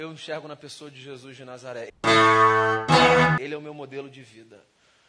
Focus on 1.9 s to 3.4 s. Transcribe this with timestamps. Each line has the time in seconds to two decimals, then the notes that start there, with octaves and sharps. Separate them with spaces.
2.04 A2 A3
2.88 D#2 B3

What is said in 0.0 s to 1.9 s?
Eu enxergo na pessoa de Jesus de Nazaré.